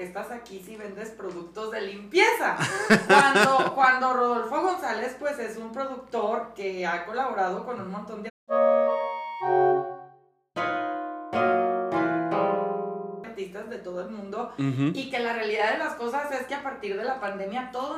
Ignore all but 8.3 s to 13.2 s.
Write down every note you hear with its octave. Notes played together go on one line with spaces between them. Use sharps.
A#3 C#5 D#5
A#5 C#6
C#3 F#4 G5
D#4 F4 B4 C#5
F#3 A#3 F4 D#5
E3 F4 B4
F3 G3 G#3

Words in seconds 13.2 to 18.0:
artistas de todo el mundo Ujú. y que la realidad de las cosas es que a partir de la pandemia todos